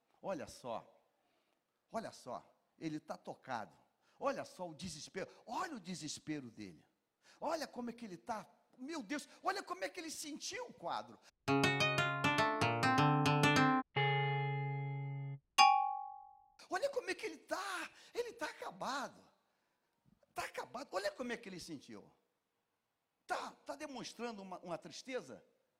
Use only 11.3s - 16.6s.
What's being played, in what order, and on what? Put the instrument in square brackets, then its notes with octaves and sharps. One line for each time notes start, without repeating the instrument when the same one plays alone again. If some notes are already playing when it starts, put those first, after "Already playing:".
[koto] C#3
F#4
D#5
F4
D4
A3
A#2
C4
D3
D3
D4
C4
[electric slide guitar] C#3 G#4 A4
[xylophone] G5 G#5 C#6 F7